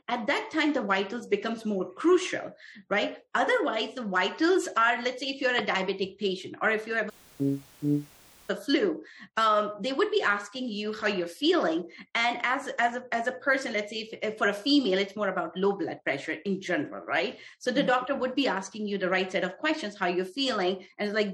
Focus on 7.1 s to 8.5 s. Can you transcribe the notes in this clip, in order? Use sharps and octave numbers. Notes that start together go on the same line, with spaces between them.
C#3
D3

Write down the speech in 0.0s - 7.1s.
At that time the vitals becomes more crucial right? Otherwise the vitals are let's say if you're a diabetic patient or if you have